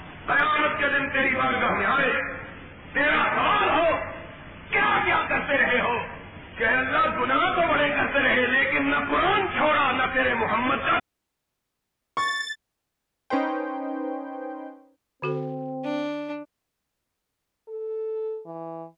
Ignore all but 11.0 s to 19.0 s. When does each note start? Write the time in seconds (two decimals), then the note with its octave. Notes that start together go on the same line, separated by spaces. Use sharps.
12.17 C#6 A6
13.30 C#4 D#4 B4 C5 G5
15.22 D3 C4 F#4 A4
15.84 D4
17.68 A4
18.46 E3